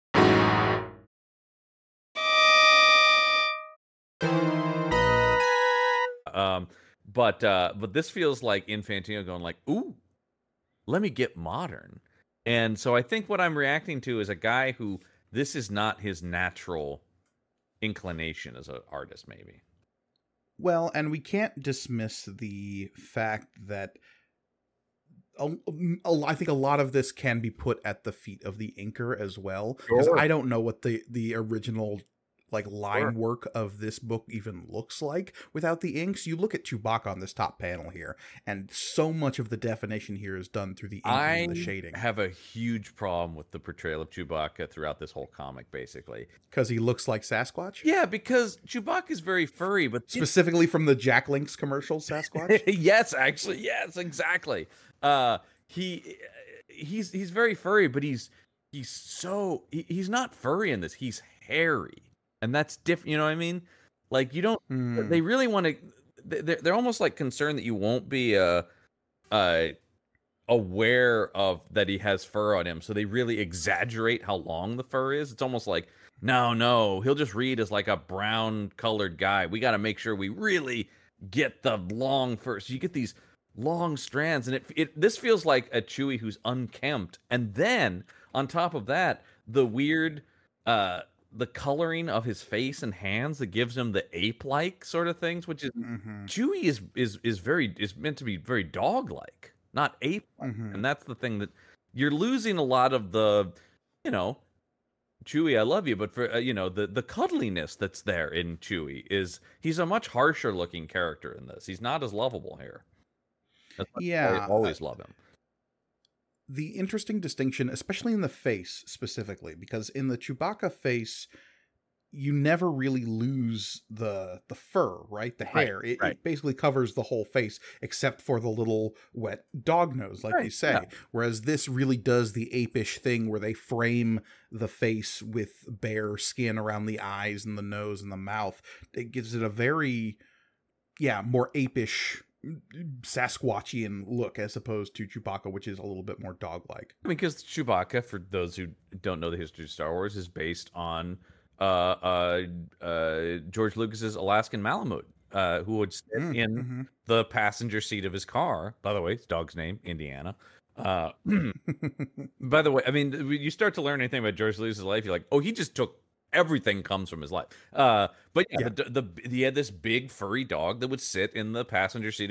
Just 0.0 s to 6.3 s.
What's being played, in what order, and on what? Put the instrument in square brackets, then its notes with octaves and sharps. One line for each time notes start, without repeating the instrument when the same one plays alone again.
[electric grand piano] A1 F#2 A2 G#3 D#4 F#4
[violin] D#5 D6
[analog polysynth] D#3 E3 C5
[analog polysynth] A#1 D#5 [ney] B4 [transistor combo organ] A#5 B5
[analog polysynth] G#5 B6